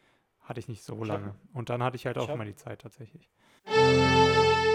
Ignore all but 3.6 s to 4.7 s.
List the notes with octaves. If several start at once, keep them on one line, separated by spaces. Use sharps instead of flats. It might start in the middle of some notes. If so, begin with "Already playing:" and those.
F2 C3 G3 A4